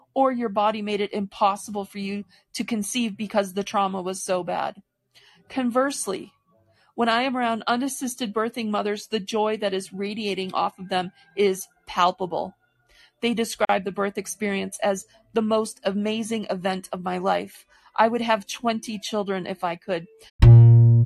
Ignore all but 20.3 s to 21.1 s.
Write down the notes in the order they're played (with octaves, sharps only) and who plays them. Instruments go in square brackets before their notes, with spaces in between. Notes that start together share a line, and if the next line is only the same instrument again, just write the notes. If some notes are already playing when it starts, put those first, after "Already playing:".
[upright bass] A#2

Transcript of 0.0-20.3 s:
or your body made it impossible for you to conceive because the trauma was so bad? Conversely, when I am around unassisted birthing mothers, the joy that is radiating off of them is palpable. They describe the birth experience as the most amazing event of my life. I would have 20 children if I could.